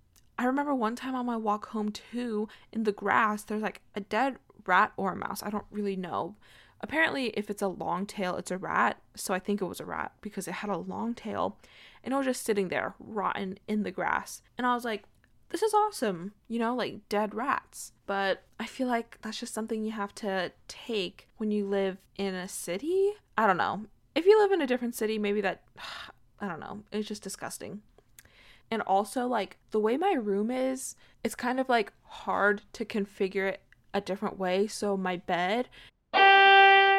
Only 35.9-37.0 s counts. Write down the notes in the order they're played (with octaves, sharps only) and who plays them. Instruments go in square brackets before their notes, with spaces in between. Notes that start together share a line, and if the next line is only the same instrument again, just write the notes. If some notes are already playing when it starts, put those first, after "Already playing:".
[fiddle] G4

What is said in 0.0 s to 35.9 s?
I remember one time on my walk home too, in the grass, there's like a dead rat or a mouse. I don't really know. Apparently, if it's a long tail, it's a rat. So I think it was a rat because it had a long tail and it was just sitting there, rotten in the grass. And I was like, this is awesome, you know, like dead rats. But I feel like that's just something you have to take when you live in a city. I don't know. If you live in a different city, maybe that, I don't know, it's just disgusting. And also, like, the way my room is, it's kind of like hard to configure it a different way. So my bed